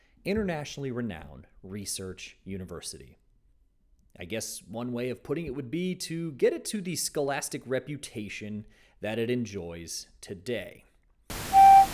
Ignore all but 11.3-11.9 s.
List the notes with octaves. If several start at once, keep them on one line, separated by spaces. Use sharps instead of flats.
G5